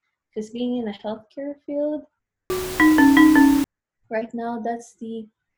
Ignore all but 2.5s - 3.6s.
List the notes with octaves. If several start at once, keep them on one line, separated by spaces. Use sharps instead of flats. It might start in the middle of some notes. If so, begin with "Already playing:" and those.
Already playing: F#4
D#4
C#4
D#4
C#4